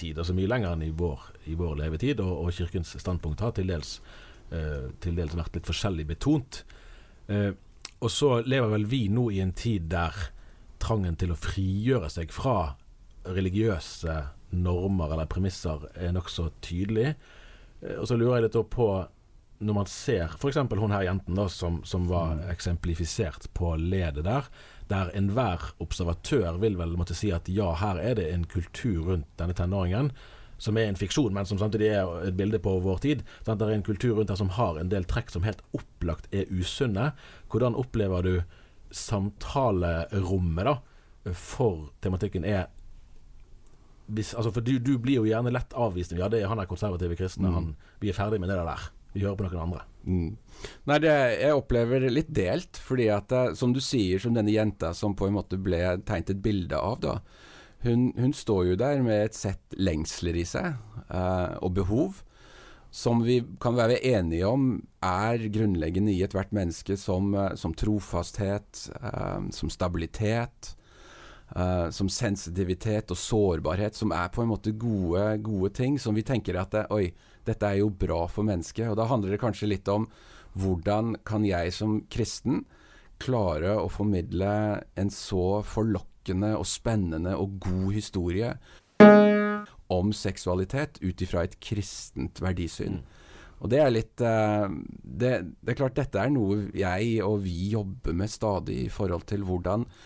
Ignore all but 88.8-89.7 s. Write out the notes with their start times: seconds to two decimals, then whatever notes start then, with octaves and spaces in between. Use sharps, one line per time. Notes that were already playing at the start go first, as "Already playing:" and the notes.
89.00 G#3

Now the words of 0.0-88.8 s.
tid. Altså mye lenger enn i vår, i vår levetid. Og, og, Kirkens standpunkt har til dels, til dels vært litt forskjellig betont. og så lever vel vi nå i en tid der trangen til å frigjøre seg fra religiøse normer eller premisser er nokså tydelig. Eh, og så lurer jeg litt på når man ser f.eks. hun her jenten da, som, som, var mm. eksemplifisert på ledet der, der enhver observatør vil vel måtte si at ja, her er det en kultur rundt denne tenåringen som er en fiksjon, men som samtidig er et bilde på vår tid. Sant? Det er en kultur rundt her som har en del trekk som helt opplagt er usunne. Hvordan opplever du samtalerommet da for tematikken er hvis, altså For du, du, blir jo gjerne lett avvist. Ja, det er han er konservative kristne. Mm. Han, vi er ferdig med det der. Vi hører på noen andre. Mm. Nei, det, jeg opplever det litt delt. Fordi at, eh, som du sier, som denne jenta som på en måte ble tegnet et bilde av, da. Hun, hun står jo der med et sett lengsler i seg, eh, og behov som vi kan være enige om er grunnleggende i ethvert menneske, som, eh, som trofasthet, eh, som stabilitet, eh, som sensitivitet og sårbarhet, som er på en måte gode, gode ting, som vi tenker at det, oi, dette er jo bra for mennesket. Og da handler det kanskje litt om hvordan kan jeg som kristen klare å formidle en så forlokkende og spennende og god historie